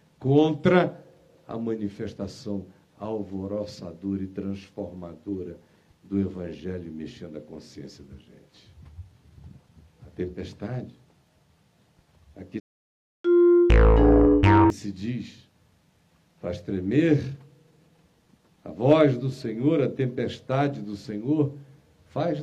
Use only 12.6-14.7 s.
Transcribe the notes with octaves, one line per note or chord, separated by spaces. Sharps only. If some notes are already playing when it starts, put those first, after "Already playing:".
F4
A1 A4 B4
D4 G#4 B4
G2 E4 A#5